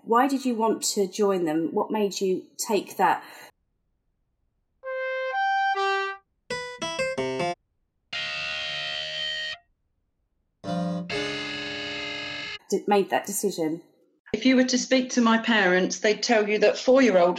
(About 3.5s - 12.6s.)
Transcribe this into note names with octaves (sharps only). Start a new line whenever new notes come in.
C5
G5
G4
B4
E4
C5
C3
F3
D#5 F5
G2 F3
C#2 G#3 D4 G#4 A4